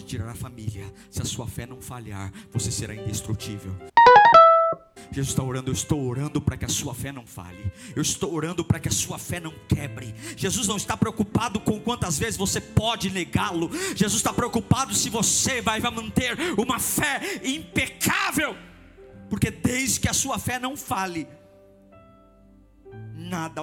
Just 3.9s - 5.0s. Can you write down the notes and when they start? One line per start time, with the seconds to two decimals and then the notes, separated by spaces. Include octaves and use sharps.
3.97 A#5
4.06 B4
4.16 G#5
4.25 A#5
4.34 E5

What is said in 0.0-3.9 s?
te tirar a família. Se a sua fé não falhar, você será indestrutível.